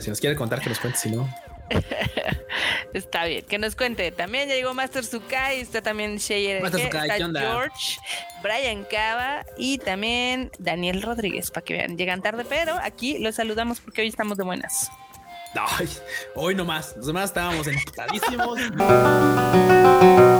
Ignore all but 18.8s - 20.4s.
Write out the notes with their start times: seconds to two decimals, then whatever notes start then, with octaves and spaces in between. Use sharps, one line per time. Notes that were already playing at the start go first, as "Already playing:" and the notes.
Already playing: G3 A3 B3 A4
18.89 B2
19.05 D4
19.21 D4
19.37 B3
19.53 F#3
19.69 F#4
19.84 C4
20.01 F#3
20.17 B2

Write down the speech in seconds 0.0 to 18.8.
Si nos quiere contar, que nos cuente. Si no, Está bien, que nos cuente. También ya llegó Master Sukai, está también Shea Master RG, Sukai, está ¿qué onda? George, Brian Cava y también Daniel Rodríguez, para que vean. Llegan tarde, pero aquí los saludamos porque hoy estamos de buenas. Ay, hoy nomás. Los demás estábamos emputadísimos.